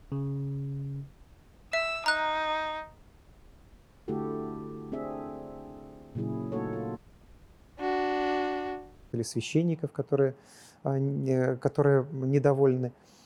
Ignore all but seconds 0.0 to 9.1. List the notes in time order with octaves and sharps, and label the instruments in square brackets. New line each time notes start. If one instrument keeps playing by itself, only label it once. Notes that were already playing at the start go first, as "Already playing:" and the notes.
[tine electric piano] C#3
[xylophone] E5 [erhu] E6
[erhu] D#4 [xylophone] A#5 F#6
[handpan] D3 A3 E4 F#4 G4 A4
C4 D4 G#4 E5
A#2 C#3 F#3 E4 G#4
A3 A#3 D#4 F#4 A4 C#5
F4 F#4
[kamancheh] D4 F#4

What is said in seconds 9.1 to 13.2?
или священников, которые, э, которые недовольны.